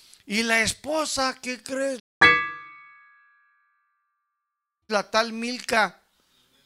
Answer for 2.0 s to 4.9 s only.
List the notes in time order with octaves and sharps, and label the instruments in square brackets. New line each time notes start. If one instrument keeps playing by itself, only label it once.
[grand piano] D6 G#6 B6 C#7 E7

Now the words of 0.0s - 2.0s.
Y la esposa, ¿qué crees?